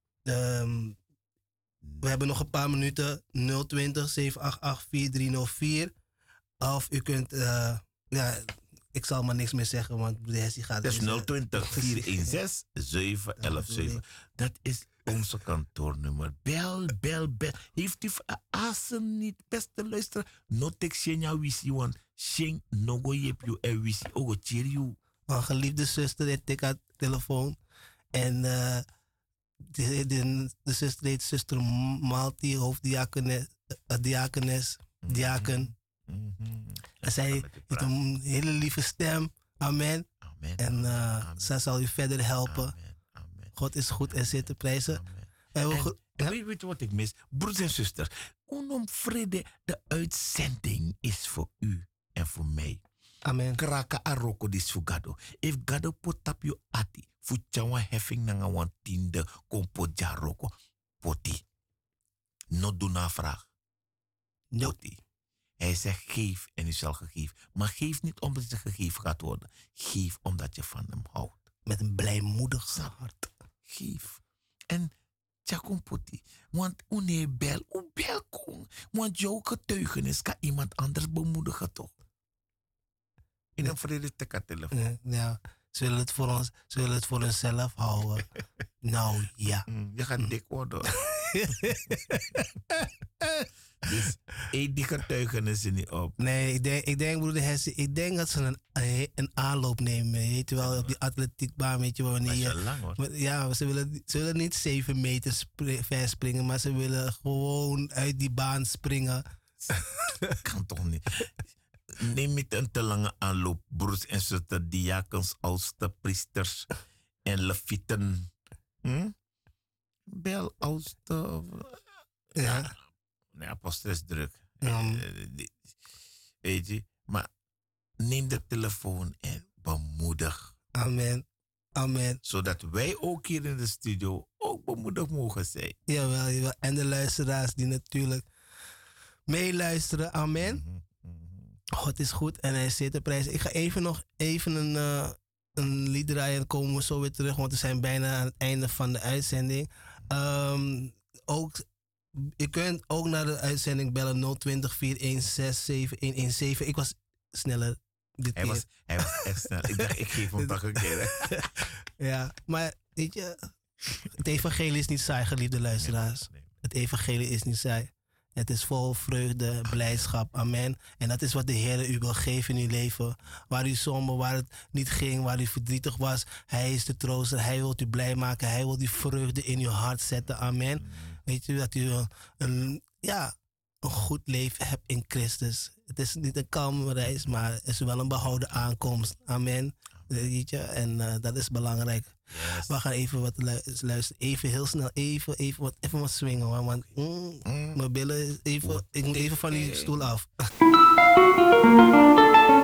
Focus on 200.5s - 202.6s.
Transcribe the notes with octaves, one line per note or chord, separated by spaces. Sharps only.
E4
E6
F5
F#4
F4
A#4
A#3
F4
D4
A4
A5
C#4